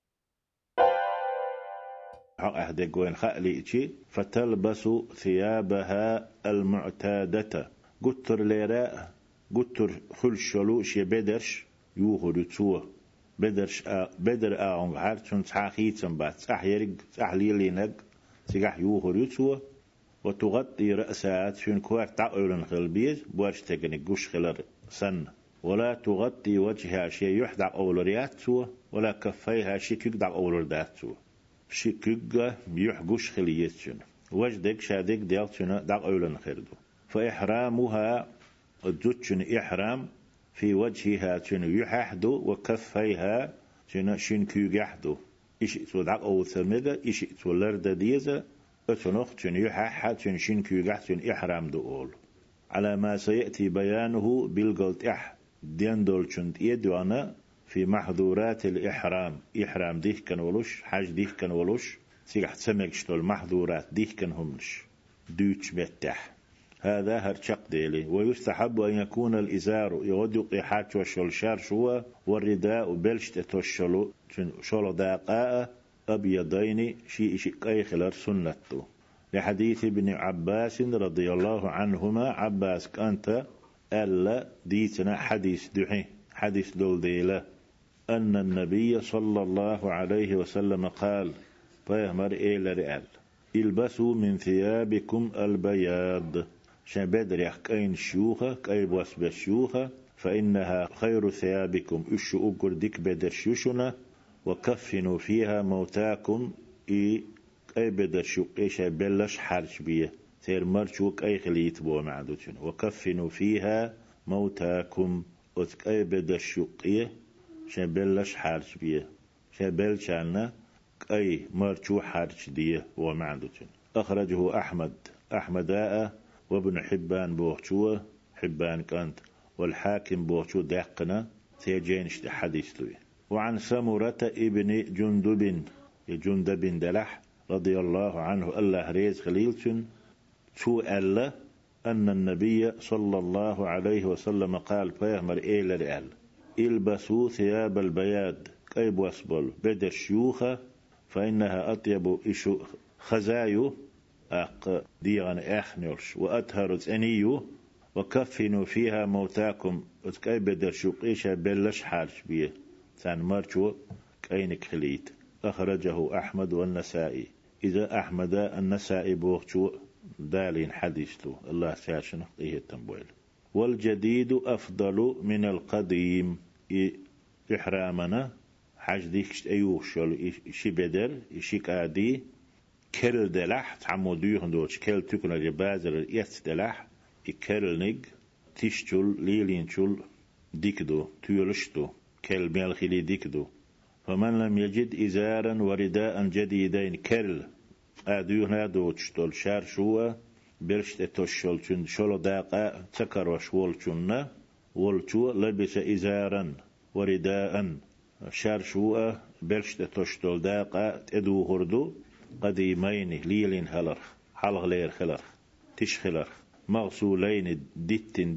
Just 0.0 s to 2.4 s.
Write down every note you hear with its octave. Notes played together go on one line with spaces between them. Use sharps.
B4 C5 D5 F5 G5 A5